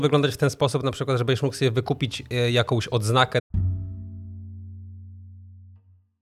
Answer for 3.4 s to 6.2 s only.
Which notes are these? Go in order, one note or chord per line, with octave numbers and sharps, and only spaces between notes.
F#2 A3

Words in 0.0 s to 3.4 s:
wyglądać w ten sposób, na przykład, żebyś mógł sobie wykupić e, jakąś odznakę,